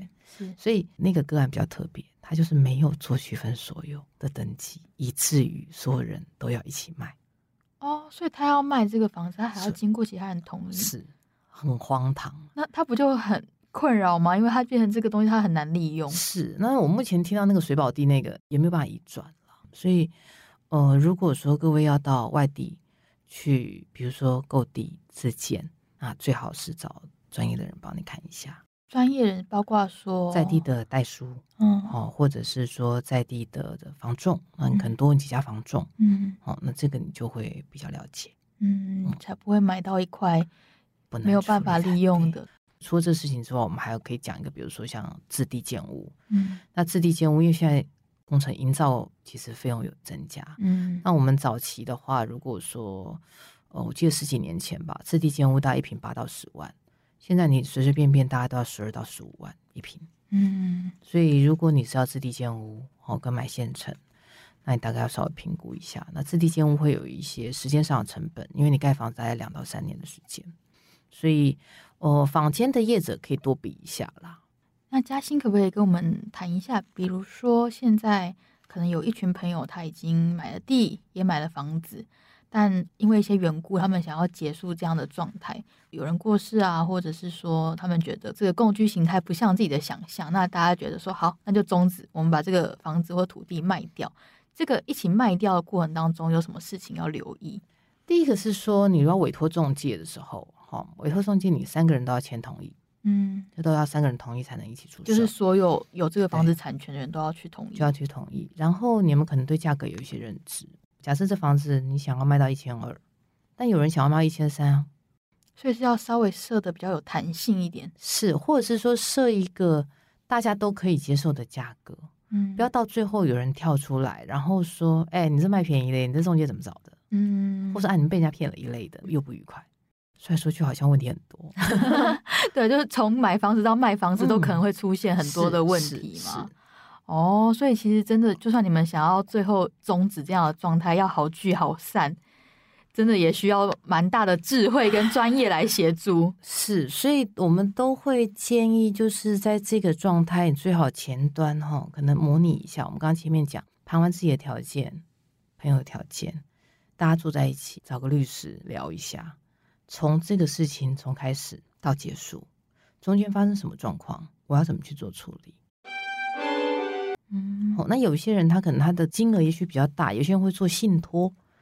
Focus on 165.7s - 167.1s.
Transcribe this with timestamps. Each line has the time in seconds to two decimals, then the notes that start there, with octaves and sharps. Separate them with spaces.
165.86 G5
166.36 C#4 D4 G#4 B4 A5 C6
166.75 G4 F#5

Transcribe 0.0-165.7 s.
嗯、是。所以那个个案比较特别，他就是没有做区分所有的登记，以至于所有人都要一起卖。哦，所以他要卖这个房子，他还要经过其他人同意，是，是很荒唐。那他不就很困扰吗？因为它变成这个东西，它很难利用。是，那我目前听到那个水宝地那个也没有办法移转了。所以，呃，如果说各位要到外地去，比如说购地自建，那最好是找专业的人帮你看一下。专业人包括说在地的代书，嗯，哦，或者是说在地的的房仲，那，你可能多问几家房仲，嗯，哦，那这个你就会比较了解，嗯，才不会买到一块没有办法利用的。除了这事情之外，我们还有可以讲一个，比如说像自地建屋，嗯，那自地建屋，因为现在工程营造其实费用有增加，嗯，那我们早期的话，如果说，哦，我记得十几年前吧，自地建屋大概一平八到十万。现在你随随便便大概都要十二到十五万一平，嗯，所以如果你是要自地建屋哦，跟买现成，那你大概要稍微评估一下。那自地建屋会有一些时间上的成本，因为你盖房子大概两到三年的时间，所以哦，坊间的业者可以多比一下啦。那嘉兴可不可以跟我们谈一下？比如说现在可能有一群朋友他已经买了地，也买了房子。但因为一些缘故，他们想要结束这样的状态。有人过世啊，或者是说他们觉得这个共居形态不像自己的想象，那大家觉得说好，那就终止，我们把这个房子或土地卖掉。这个一起卖掉的过程当中，有什么事情要留意？第一个是说，你要委托中介的时候，哈，委托中介你三个人都要签同意，嗯，这都要三个人同意才能一起出售，就是所有有这个房子产权的人都要去同意，就要去同意。然后你们可能对价格有一些认知。假设这房子你想要卖到一千二，但有人想要卖一千三，所以是要稍微设的比较有弹性一点，是，或者是说设一个大家都可以接受的价格，嗯，不要到最后有人跳出来，然后说，哎，你这卖便宜的，你这中介怎么找的？嗯，或是哎，你们被人家骗了一类的，又不愉快，所以说去好像问题很多对，就是从买房子到卖房子都可能会出现很多的问题嘛。哦，所以其实真的，就算你们想要最后终止这样的状态，要好聚好散，真的也需要蛮大的智慧跟专业来协助。是，所以我们都会建议，就是在这个状态，你最好前端哈，可能模拟一下。我们刚刚前面讲，盘完自己的条件、朋友的条件，大家坐在一起，找个律师聊一下，从这个事情从开始到结束，中间发生什么状况，我要怎么去做处理？